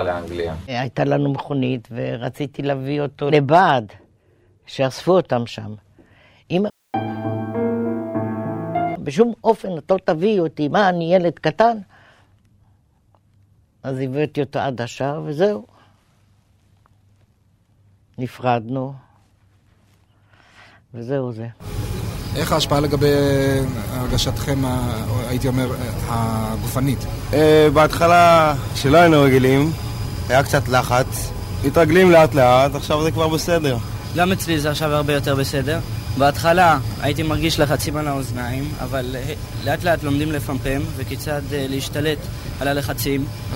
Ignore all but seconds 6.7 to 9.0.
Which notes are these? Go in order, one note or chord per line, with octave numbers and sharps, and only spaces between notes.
A2 G5
A2
A#3
E4
A2
E3
E4 F5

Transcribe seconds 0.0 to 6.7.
לאנגליה. הייתה לנו מכונית ורציתי להביא אותו לבד, שאספו אותם שם. אמא,